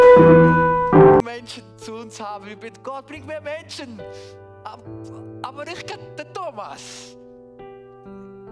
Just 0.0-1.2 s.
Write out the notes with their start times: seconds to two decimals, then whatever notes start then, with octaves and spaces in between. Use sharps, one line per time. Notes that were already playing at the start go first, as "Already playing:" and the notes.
Already playing: B4
0.16 E2 E3
0.92 D2 D3 G4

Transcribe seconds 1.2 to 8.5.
Menschen zu uns haben. Wir bitten, Gott, bring mehr Menschen. Aber nicht der Thomas